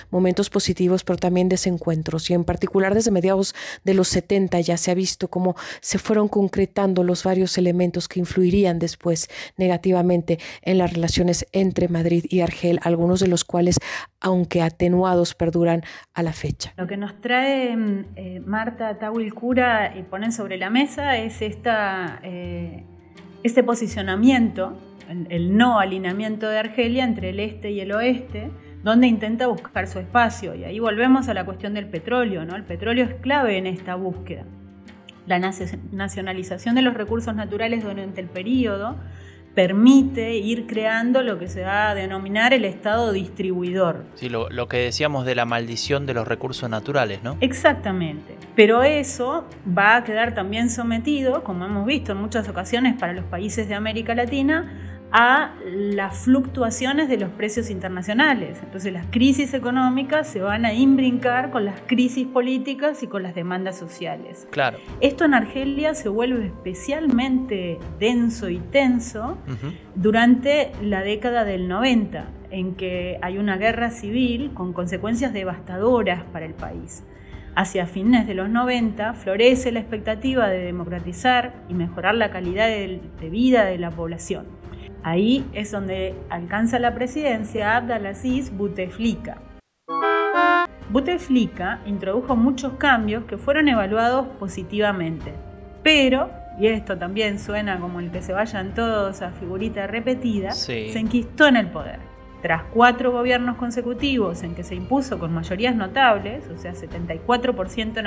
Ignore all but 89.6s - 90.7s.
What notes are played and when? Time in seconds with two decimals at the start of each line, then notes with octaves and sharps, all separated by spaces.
89.89 E3 C#4 C#6
90.01 E4 G#4 G5
90.34 D4 D#4 F4 F5